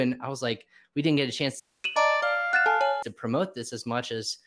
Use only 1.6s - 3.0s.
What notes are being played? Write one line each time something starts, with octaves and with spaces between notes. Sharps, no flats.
D#7 E7 F#7
D5 D#5 A5 A#5
D5 F5
F#5 F#6 A6 E7
A4 G#5 A5 F6
C#5 G#5